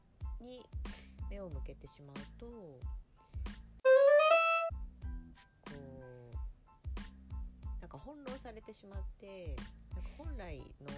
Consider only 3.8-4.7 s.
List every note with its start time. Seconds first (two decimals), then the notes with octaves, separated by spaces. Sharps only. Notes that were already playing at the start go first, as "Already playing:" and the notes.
3.85 C5
3.96 C#5
4.08 D5
4.19 D#5
4.31 E5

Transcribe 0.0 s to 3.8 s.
に目を向けてしまうとこ